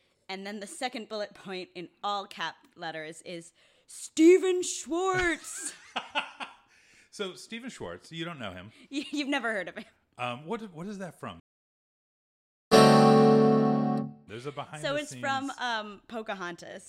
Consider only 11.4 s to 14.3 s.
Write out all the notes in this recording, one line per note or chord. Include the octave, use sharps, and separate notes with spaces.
D3 F#3 G3 A3 C4 D#4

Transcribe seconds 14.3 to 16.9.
There's a behind. So it's scenes- from um, Pocahontas.